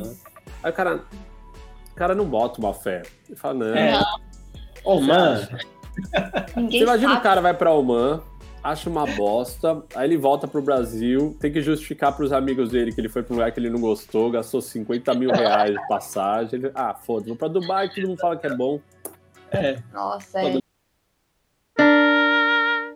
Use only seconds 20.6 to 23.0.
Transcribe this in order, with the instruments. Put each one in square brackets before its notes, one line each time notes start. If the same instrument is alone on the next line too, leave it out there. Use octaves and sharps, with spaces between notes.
[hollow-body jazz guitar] D4 [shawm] A#4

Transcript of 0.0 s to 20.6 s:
Aí o cara, o cara não bota uma fé. Ele fala, não. É. Oman. Você imagina sabe. o cara vai para Oman, acha uma bosta, aí ele volta pro Brasil, tem que justificar pros amigos dele que ele foi pra um lugar que ele não gostou, gastou 50 mil reais de passagem. Ele, ah, foda-se, vou pra Dubai, todo mundo fala que é bom. É, Nossa, todo é.